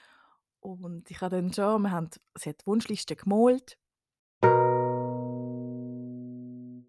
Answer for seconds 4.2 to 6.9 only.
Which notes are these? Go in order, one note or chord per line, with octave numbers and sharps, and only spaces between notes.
B2 A#4